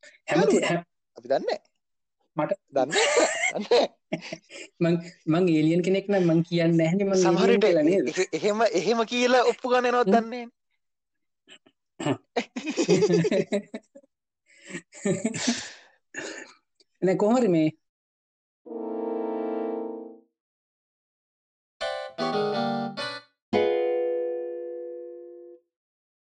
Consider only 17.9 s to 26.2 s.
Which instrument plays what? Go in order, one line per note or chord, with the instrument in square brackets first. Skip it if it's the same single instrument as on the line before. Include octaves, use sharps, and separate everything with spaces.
[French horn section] A#3 C4 D#4 E4 A4 A#4
[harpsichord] C5 D5 E5 F#5 G5
E3 B3 G4 C#5
D3 D#3 G#3
D3 G3 A#3
C#4 D4 B4 D5 G#5 B5
[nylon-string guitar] F4 G#4 B4 D#5 F#5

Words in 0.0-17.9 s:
හැමති අපි දන්න මට දන්න මං ඒලියන් කෙනෙක් නම් මං කියන්න ඇහනි ම සමහරට නේද? එහෙම එහෙම කියලා ඔප්පු ගන්න නොත් දන්නේ එන කොහරි මේ